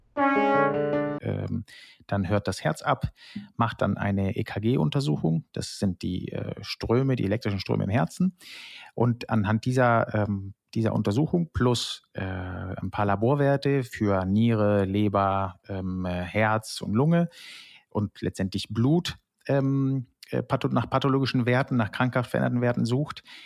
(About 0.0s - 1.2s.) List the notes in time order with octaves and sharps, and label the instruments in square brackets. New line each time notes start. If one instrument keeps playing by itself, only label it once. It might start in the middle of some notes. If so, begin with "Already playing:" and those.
[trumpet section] C#4 [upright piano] D4
[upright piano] G#3
D3
D3
D4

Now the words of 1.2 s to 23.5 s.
Ähm, dann hört das Herz ab, macht dann eine EKG-Untersuchung. Das sind die äh, Ströme, die elektrischen Ströme im Herzen. Und anhand dieser ähm, dieser Untersuchung plus äh, ein paar Laborwerte für Niere, Leber, ähm, Herz und Lunge und letztendlich Blut ähm, äh, nach pathologischen Werten, nach krankhaft veränderten Werten sucht,